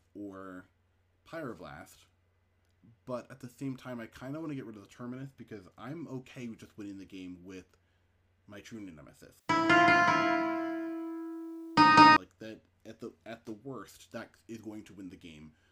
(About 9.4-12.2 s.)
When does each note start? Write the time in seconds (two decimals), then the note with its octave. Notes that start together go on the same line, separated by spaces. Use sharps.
9.49 E4
9.69 F4
9.88 F4
10.07 E4
11.77 D#4
11.97 D#4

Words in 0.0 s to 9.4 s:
or Pyroblast. But at the same time, I kind of want to get rid of the Terminus because I'm okay with just winning the game with my true nemesis.